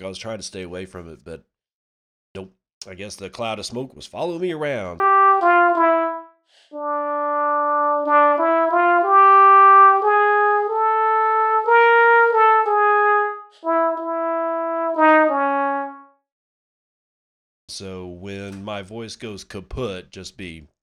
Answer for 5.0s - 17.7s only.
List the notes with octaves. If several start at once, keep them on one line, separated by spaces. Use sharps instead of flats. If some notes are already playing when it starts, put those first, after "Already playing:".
Already playing: G4
F4
E4
D4
D4
E4
F4
G4
G#4
A4
A#4
A4
G#4
E4
E4
D#4
C#4